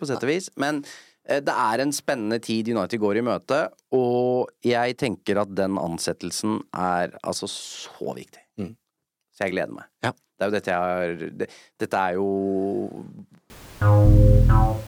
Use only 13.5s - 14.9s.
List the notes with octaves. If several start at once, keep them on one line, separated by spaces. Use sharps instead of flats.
G#2
E1
A2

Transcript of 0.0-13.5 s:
på sett og vis. Men det er en spennende tid United går i møte, og jeg tenker at den ansettelsen er altså så viktig. Så jeg gleder meg. Ja. Det er jo dette jeg har det, Dette er jo